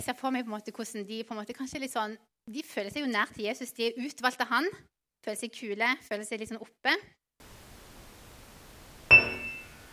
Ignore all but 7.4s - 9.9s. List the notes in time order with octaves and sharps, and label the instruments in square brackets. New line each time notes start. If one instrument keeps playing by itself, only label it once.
[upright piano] E7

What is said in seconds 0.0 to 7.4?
Jeg ser for meg på en måte hvordan de på en måte kanskje litt sånn, de føler seg jo nær til Jesus. De er utvalgt av han, føler seg kule, føler seg litt sånn oppe.